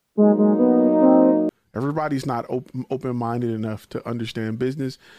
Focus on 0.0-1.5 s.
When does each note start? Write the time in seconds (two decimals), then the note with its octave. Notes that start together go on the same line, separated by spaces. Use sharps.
0.17 F#3 G#3 A#3 D#4
0.38 G#3
0.59 B3
1.01 C4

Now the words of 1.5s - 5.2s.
Everybody's not open open minded enough to understand business.